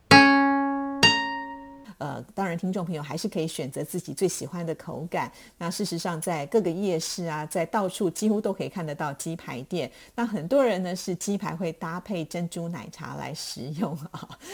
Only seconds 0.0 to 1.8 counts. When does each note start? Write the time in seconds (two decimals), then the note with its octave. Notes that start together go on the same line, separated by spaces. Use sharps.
0.11 C#4
1.03 A#5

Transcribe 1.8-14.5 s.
呃，当然，听众朋友还是可以选择自己最喜欢的口感。那事实上，在各个夜市啊，在到处几乎都可以看得到鸡排店。那很多人呢是鸡排会搭配珍珠奶茶来食用啊。